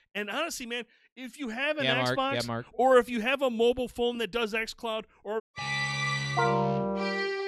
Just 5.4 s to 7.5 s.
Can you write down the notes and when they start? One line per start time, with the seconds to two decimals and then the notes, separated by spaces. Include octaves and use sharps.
5.59 C#2 G#5 D6 B6
6.37 G3 F4 A#4
6.97 G4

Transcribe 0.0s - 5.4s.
And honestly, man, if you have an yeah. Xbox, Yeah, or if you have a mobile phone that does xCloud, or